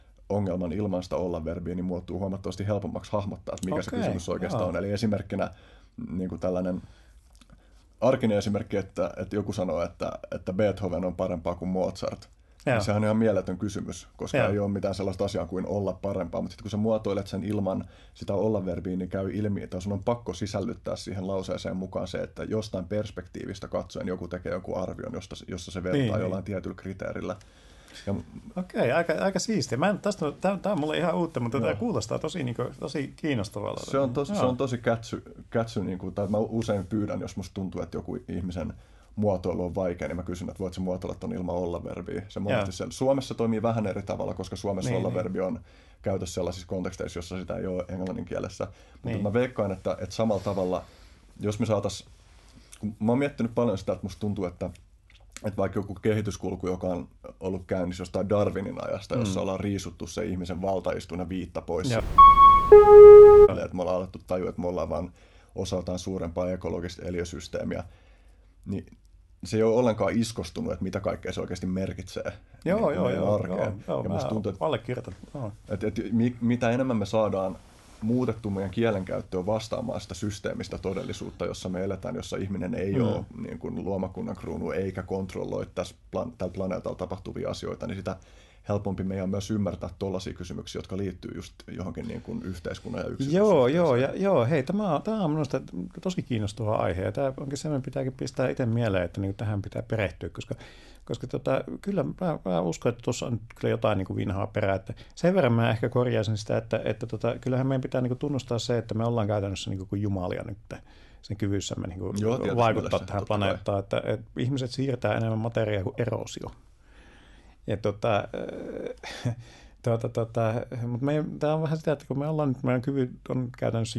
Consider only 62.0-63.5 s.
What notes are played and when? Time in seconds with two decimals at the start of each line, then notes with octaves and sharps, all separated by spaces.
62.18 C#6
62.72 G#4